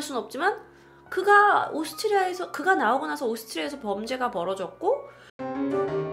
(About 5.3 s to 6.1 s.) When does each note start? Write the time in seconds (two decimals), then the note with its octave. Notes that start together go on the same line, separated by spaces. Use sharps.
5.39 C3 C4
5.55 C#3 C#4
5.71 D3 D4 G4
5.88 D#3 D#4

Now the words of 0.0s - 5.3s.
수는 없지만 그가 오스트리아에서 그가 나오고 나서 오스트리아에서 범죄가 벌어졌고